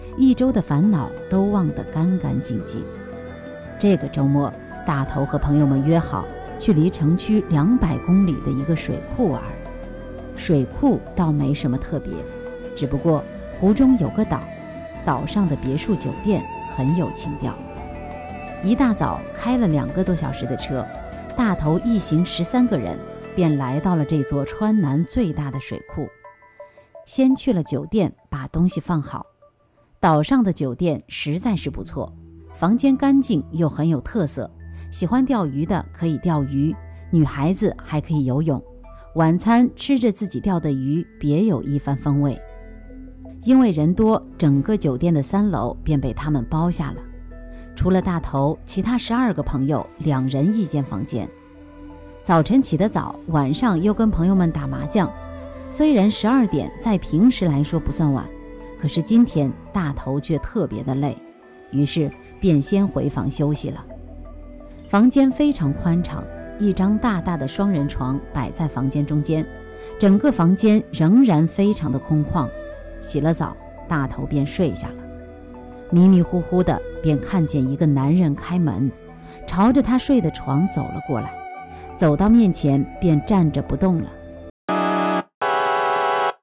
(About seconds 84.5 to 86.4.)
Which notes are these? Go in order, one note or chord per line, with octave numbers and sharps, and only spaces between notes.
F#3 D4 E4 G#4 D#5
G4 G#4 B4 C#5 E5 F#5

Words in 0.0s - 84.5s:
一周的烦恼都忘得干干净净。这个周末，大头和朋友们约好。去离城区两百公里的一个水库玩，水库倒没什么特别，只不过湖中有个岛，岛上的别墅酒店很有情调。一大早开了两个多小时的车，大头一行十三个人便来到了这座川南最大的水库。先去了酒店，把东西放好。岛上的酒店实在是不错，房间干净又很有特色。喜欢钓鱼的可以钓鱼，女孩子还可以游泳。晚餐吃着自己钓的鱼，别有一番风味。因为人多，整个酒店的三楼便被他们包下了。除了大头，其他十二个朋友两人一间房间。早晨起得早，晚上又跟朋友们打麻将。虽然十二点在平时来说不算晚，可是今天大头却特别的累，于是便先回房休息了。房间非常宽敞，一张大大的双人床摆在房间中间，整个房间仍然非常的空旷。洗了澡，大头便睡下了。迷迷糊糊的，便看见一个男人开门，朝着他睡的床走了过来，走到面前便站着不动了。